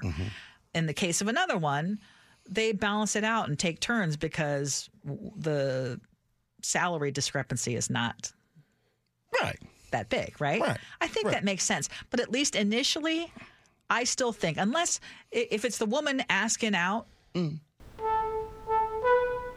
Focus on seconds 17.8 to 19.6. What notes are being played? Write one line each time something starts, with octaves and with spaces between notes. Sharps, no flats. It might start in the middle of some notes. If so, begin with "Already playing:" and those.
A4
A4
B4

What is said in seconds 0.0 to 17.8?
Mm-hmm. In the case of another one, they balance it out and take turns because the salary discrepancy is not Right. that big, right? Right, I think right. that makes sense. But at least initially, I still think, unless if it's the woman asking out Mm.